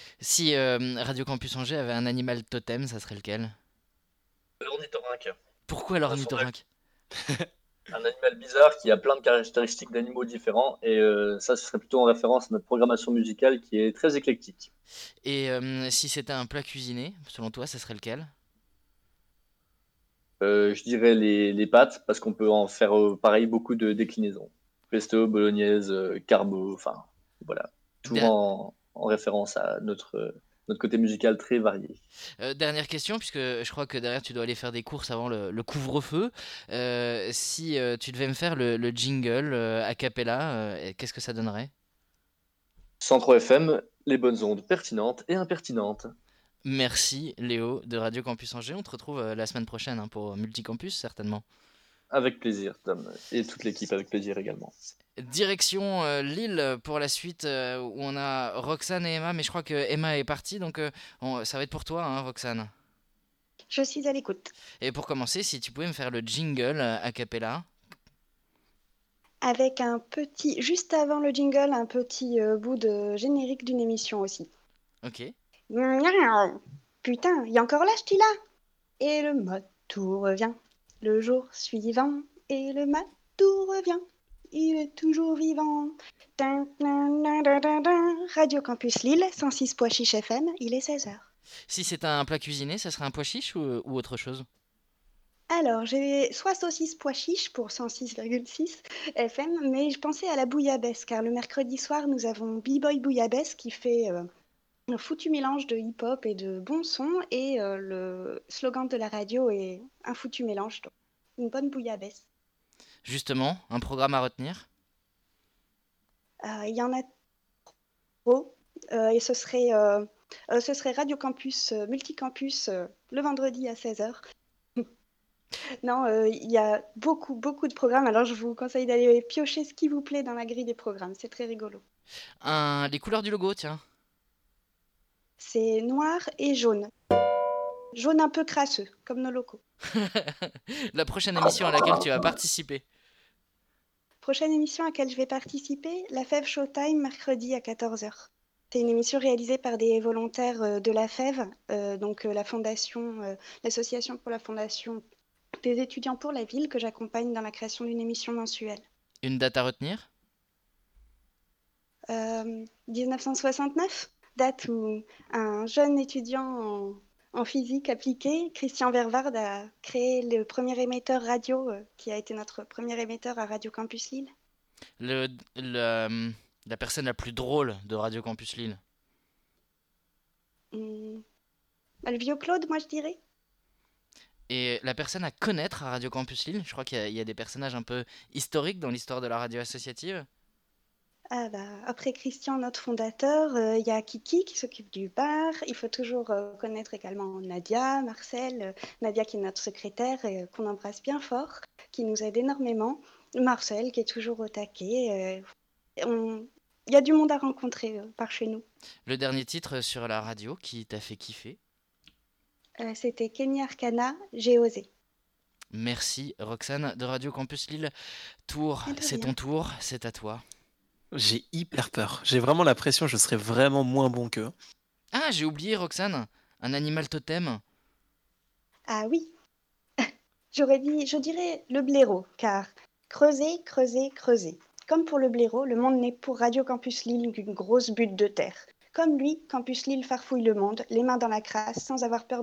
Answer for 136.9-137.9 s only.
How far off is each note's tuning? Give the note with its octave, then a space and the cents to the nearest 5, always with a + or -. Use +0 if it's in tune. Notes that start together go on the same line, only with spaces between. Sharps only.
B4 +5 D5 +0 F5 +35